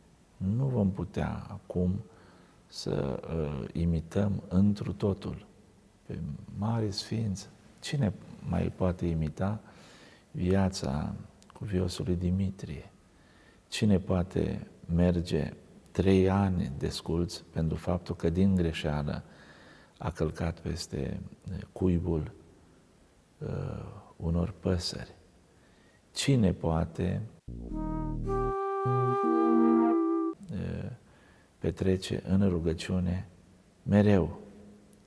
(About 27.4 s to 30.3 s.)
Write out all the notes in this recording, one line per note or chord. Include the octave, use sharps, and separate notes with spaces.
A#1
D#1 D#4
G4
B2
A#3 E4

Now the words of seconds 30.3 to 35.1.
uh, petrece în rugăciune mereu.